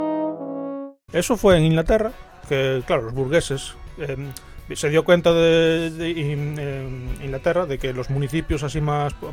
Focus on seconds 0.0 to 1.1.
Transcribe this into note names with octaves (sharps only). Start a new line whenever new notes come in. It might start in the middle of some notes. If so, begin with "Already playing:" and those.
Already playing: G#2 E3 D#4
C#4